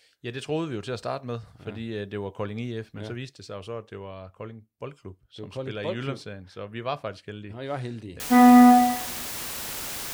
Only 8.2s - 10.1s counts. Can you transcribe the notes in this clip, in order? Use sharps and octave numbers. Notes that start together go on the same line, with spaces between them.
B3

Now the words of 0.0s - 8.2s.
Ja, det troede vi jo til at starte med, fordi ja. Øh, det var Kolding IF, men ja. så viste det sig jo så, at det var Kolding Boldklub, som Kolding spiller Boldklub. i Jyllandsserien, så vi var faktisk heldige. Nå, I var heldige.